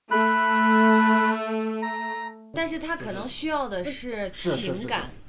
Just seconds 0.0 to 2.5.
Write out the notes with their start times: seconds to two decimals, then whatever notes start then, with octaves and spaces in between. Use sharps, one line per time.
0.11 A3 B5 F#6
1.82 A#5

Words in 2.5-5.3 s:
但是他可能需要的是是是是情感，